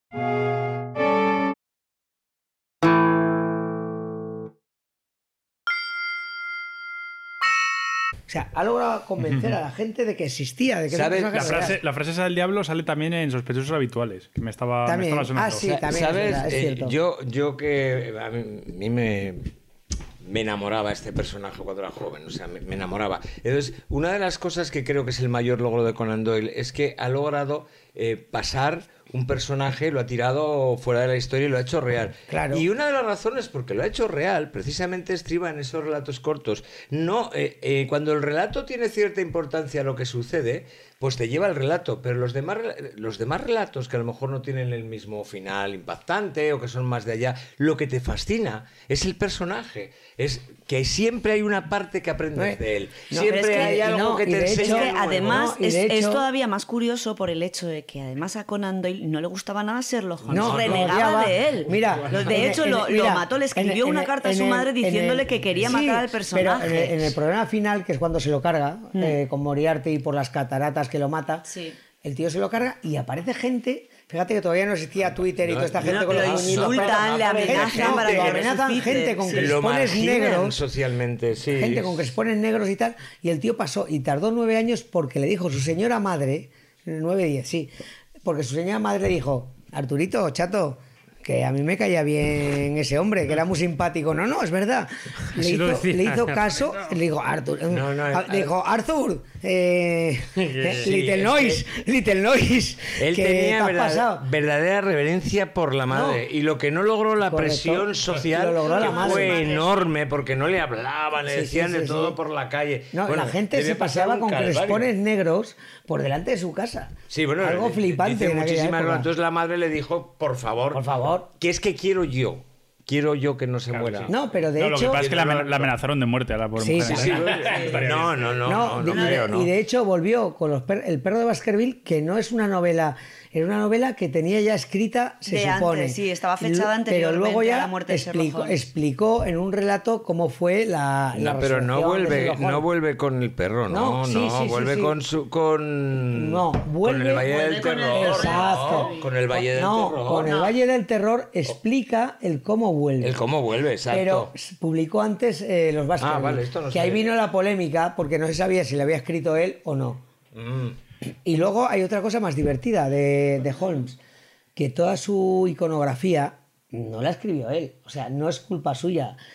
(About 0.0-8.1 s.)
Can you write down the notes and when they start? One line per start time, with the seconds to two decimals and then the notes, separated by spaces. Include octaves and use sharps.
0.15 B2 G#4 F5
0.98 G3 C#4 A4 D5
2.83 A2 E3
5.67 F6 C7
7.41 C#6 E6 A#6 C#7 E7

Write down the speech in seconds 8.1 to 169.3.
O sea, ha logrado convencer a la gente de que existía, de que era un ¿Sabes? personaje La real. frase, la frase esa del diablo sale también en Sospechosos Habituales, que me estaba, me También. estaba sonando. Ah, sí. También es ¿Sabes? verdad, es Eh, yo, yo que a mí, a mí me, me enamoraba este personaje cuando era joven, o sea, me, me enamoraba. Entonces, una de las cosas que creo que es el mayor logro de Conan Doyle es que ha logrado eh, pasar un personaje, lo ha tirado fuera de la historia y lo ha hecho real. Claro. Y una de las razones porque lo ha hecho real, precisamente estriba en esos relatos cortos. No, eh, eh, cuando el relato tiene cierta importancia a lo que sucede, pues te lleva el relato, pero los demás, los demás relatos que a lo mejor no tienen el mismo final impactante o que son más de allá, lo que te fascina es el personaje, es que siempre hay una parte que aprendes de él, no, siempre pero es que- hay algo no, que te enseña hecho- Es que nuevo. además es, de es hecho- todavía más curioso por el hecho de que además a Conan Doyle no le gustaba nada Sherlock Holmes. No, renegaba de él. Mira, de hecho en- lo, mató, le escribió en- una en- carta a su madre diciéndole que quería sí, matar al personaje. Pero en el, en el programa final, que es cuando se lo carga, eh, con Moriarty por las cataratas que lo mata, Sí. el tío se lo carga y aparece gente. Fíjate que todavía no existía Twitter y toda esta no, gente con lo los pero- le amenazan gente- para lo que amenazan resucite. gente con Sí. marginan negros. socialmente, sí. Gente con crespones negros y tal. Y el tío pasó y tardó nueve años porque le dijo su señora madre, nueve, diez, sí, porque su señora madre dijo, Arturito, chato, que a mí me caía bien ese hombre, que era muy simpático. No, no, es verdad. Le, hizo, decía. le hizo caso, le dijo, Arthur, No, no, ah, eh, le dijo, Arthur, eh, Sí, Little Noise, Little Noise, Él que tenía verdad- pasado. verdadera reverencia por la madre. No. Y lo que no logró la Correcto. presión social Lo logró la que madre. fue enorme, porque no le hablaban, le Sí, decían sí, de todo sí. por la calle. No, Bueno, la gente se paseaba con calvario. crespones negros por delante de su casa. Sí, bueno, algo flipante. dice en muchísimas. Entonces la madre le dijo, por favor, Por favor. Que es que quiero yo. Quiero yo que no se Claro, muera. sí. No, pero de No, lo que hecho. pasa es que la, amen- la amenazaron de muerte a la pobre Sí, mujer. sí, sí. No, no, no, no, no, de- creo, ¿no? Y de hecho volvió con los per- El perro de Baskerville, que no es una novela, era una novela que tenía ya escrita, se De supone. antes, sí, estaba fechada Pero anteriormente luego ya la muerte explicó, explicó en un relato cómo fue la. la No, pero no vuelve, no vuelve con el perro, no, No, sí, no, sí, vuelve sí. con su con No, vuelve- con el Valle del Terror, Exacto. no, con el Valle del no, Terror. con el No. Valle del Terror explica el cómo vuelve. El cómo vuelve, exacto. Pero publicó antes eh, los Baskerville. Ah, vale, esto no que ahí vino la polémica porque no se sabía si le había escrito él o no. Mm. Y luego hay otra cosa más divertida de, de Holmes, que toda su iconografía no la escribió él, o sea, no es culpa suya.